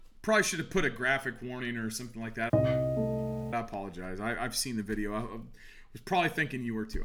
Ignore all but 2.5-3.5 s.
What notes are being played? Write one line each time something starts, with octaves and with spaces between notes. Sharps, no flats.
C2 D#5
A3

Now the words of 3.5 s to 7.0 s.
I apologize. I, have seen the video. I, I, was probably thinking you were too.